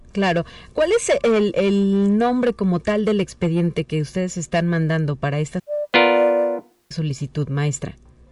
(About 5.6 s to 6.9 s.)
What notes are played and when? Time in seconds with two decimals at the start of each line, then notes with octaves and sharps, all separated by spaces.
5.69 D5
5.94 B3 F4 A#4 D5